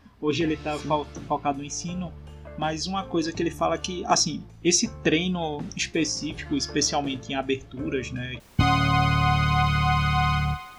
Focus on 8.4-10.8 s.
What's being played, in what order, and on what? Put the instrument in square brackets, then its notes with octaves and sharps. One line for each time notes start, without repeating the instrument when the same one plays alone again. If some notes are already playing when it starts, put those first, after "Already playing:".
[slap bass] D1 C#4 [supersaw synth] F#5 C6 D#6